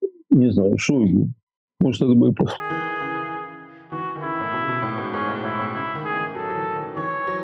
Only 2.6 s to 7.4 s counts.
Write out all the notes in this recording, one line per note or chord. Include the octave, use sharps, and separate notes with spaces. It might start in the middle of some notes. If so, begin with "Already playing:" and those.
Already playing: D#3 G#4
E3
C#3
E3 F#4
D#3
C#3 E4
A2
B2
C#3
B2
A2
G#2
G#2 C#4
A2
A2 E4
A2
C#3 E4
D#3
G#4
E3
F#3 A4
F#3
E3
D#3
E3 C#5
F#3